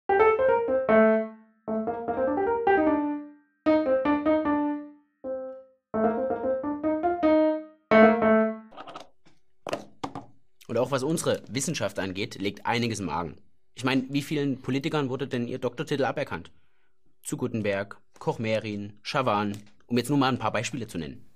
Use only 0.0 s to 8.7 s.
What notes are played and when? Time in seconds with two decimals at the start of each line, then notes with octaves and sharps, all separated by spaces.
0.09 G4
0.19 A4
0.39 C5
0.48 A#4
0.68 C4
0.89 A3
1.68 A3
1.87 A#3
2.08 A#3
2.17 C4
2.27 D4
2.37 G4
2.47 A#4
2.67 G4
2.77 D#4
2.87 D4
3.66 D#4
3.86 C4
4.05 D4
4.26 D#4
4.45 D4
5.24 C4
5.94 A3
6.04 A#3
6.17 C4
6.30 A#3
6.43 C4
6.63 D4
6.84 D#4
7.03 F4
7.23 D#4
7.91 A3
8.02 A#3
8.22 A3